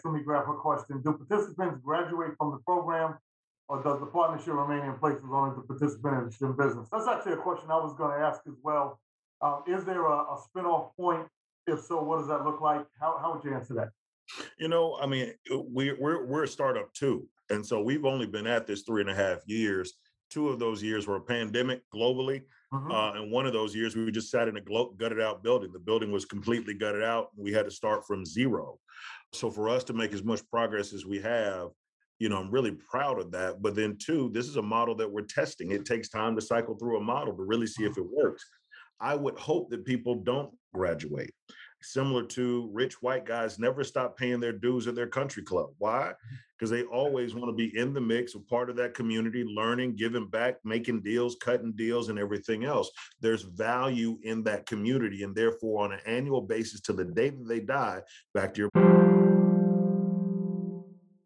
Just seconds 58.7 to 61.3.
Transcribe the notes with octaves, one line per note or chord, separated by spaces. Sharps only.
F3 G3 G4 C5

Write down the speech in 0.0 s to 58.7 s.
Let me grab her question. Do participants graduate from the program or does the partnership remain in place as long as the participant is in business? That's actually a question I was going to ask as well. Um, is there a, a spinoff point? If so, what does that look like? How, how would you answer that? You know, I mean, we, we're we're a startup too, and so we've only been at this three and a half years. Two of those years were a pandemic globally, mm-hmm. uh, and one of those years we just sat in a glo- gutted out building. The building was completely gutted out, and we had to start from zero. So for us to make as much progress as we have, you know, I'm really proud of that. But then, two, this is a model that we're testing. It takes time to cycle through a model to really see if it works. I would hope that people don't graduate similar to rich white guys never stop paying their dues at their country club. Why? Because they always want to be in the mix, a part of that community, learning, giving back, making deals, cutting deals, and everything else. There's value in that community. And therefore, on an annual basis to the day that they die, back to your